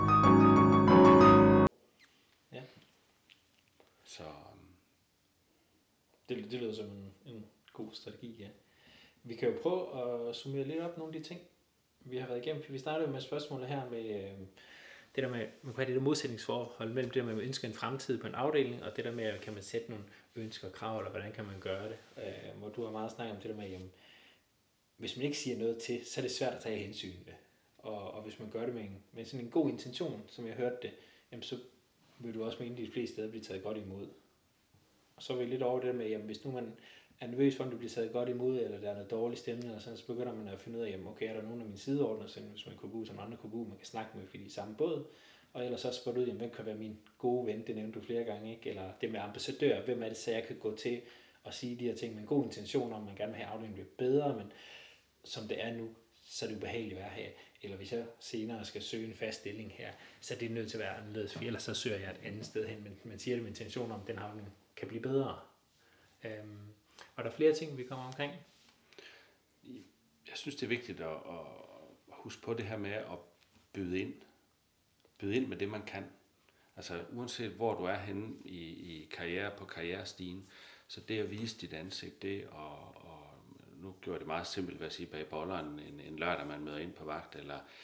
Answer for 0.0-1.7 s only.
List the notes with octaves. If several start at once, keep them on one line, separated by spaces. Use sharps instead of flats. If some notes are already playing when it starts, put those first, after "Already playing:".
Already playing: G#1 C#6
D#6
G#2 F#3 C#4 C#6
D#6
G#1 C#6
C#6
G#2 F#3 C#4 B5
C#6
G#1 D#6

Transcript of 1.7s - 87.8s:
ja. Så... Um, det, det lyder som en, en god strategi, ja. Vi kan jo prøve at summere lidt op nogle af de ting, vi har været igennem. Vi startede med spørgsmålet her med, øh, det der med, man kan have det der modsætningsforhold mellem det der med, at man ønsker en fremtid på en afdeling, og det der med, kan man sætte nogle ønsker og krav, eller hvordan kan man gøre det. Øh, hvor du har meget snakket om det der med, jamen, hvis man ikke siger noget til, så er det svært at tage hensyn det. Og, og hvis man gør det med, en, med sådan en god intention, som jeg hørte det, jamen så vil du også mene, at de fleste steder bliver taget godt imod. Og så er vi lidt over det med, jamen hvis nu man er nervøs for, om det bliver taget godt imod, eller der er noget dårlig stemning, eller sådan, så begynder man at finde ud af, jamen, okay, er der nogen af mine sideordner, så hvis man kunne bo som andre kunne bo, man kan snakke med, fordi de er samme båd, og ellers så spørger du ud, jamen, hvem kan være min gode ven, det nævnte du flere gange, ikke? eller det med ambassadør, hvem er det, så jeg kan gå til og sige de her ting med en god intention om, man gerne vil have afdelingen blive bedre, men som det er nu, så er det ubehageligt at være her. Eller hvis jeg senere skal søge en fast stilling her, så er det nødt til at være anderledes, for ellers så søger jeg et andet sted hen, men man siger det med intention om, at den afdeling kan blive bedre. Øhm, var der flere ting, vi kommer omkring? Jeg synes, det er vigtigt at, at huske på det her med at byde ind. Byde ind med det, man kan. Altså uanset hvor du er henne i, i karriere på karrierestigen, så det at vise dit ansigt, det og, og nu gjorde det meget simpelt ved at sige bag bolleren en, en lørdag, man møder ind på vagt, eller,